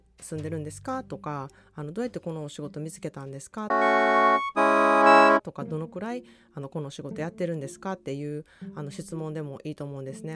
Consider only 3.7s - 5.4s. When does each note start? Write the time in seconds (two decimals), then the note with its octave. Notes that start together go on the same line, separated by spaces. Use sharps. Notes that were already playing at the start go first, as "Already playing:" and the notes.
Already playing: A3 C#4 F#4
3.81 C#6
4.56 G#3 C#4 E4 D#6
5.06 E6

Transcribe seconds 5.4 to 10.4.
とかどのくらいあのこの仕事やってるんですか？っていうあの質問でもいいと思うんですね。